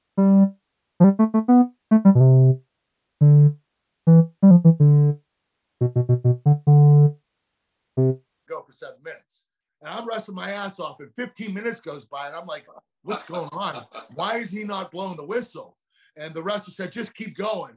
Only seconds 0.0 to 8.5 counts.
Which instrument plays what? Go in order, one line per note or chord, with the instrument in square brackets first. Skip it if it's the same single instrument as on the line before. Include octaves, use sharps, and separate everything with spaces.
[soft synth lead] G3
F3
G3
A3
A3
B3
A3
G3
B2
C3
D3
E3
G3
F3
E3
D3
B2
B2
B2
B2
D3
D3
C3